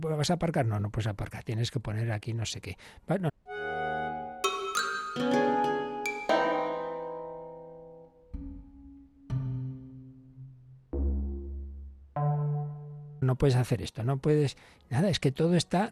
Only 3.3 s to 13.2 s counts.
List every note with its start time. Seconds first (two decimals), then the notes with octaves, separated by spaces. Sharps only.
3.48 D#2 G#4 F#5
4.44 G4 C#6 E6
4.75 D#6 F6 G6
5.16 B3 C#4
5.31 D4 G#4
5.64 G#4
6.06 D7
6.29 E3 C4 D#4
8.34 C#4
9.30 C3
10.93 C#2
12.16 D3